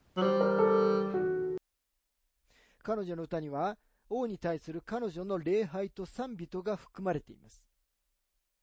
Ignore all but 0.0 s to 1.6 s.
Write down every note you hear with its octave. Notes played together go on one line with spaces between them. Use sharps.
F#3
G3 C5
A#4
A4
F#4